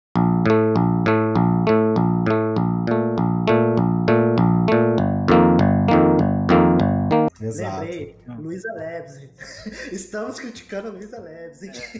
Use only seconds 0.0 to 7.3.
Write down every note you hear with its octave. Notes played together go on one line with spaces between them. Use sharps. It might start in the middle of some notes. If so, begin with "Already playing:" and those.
A#1
A2 A3
A#1
A2 A3
A#1
A2 A3
A#1
A2 A3
A#1
A#2 A3
A#1
A#2 A3
A#1
A#2 A3
A#1
A#2 A3
G1
F2 D#3 A#3
G1
F2 D#3 A#3
G1
F2 D#3 A#3
G1
D#3 A#3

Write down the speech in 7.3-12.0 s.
Exato. Lembrei, Luísa Leves. Estamos criticando a Luísa Leves.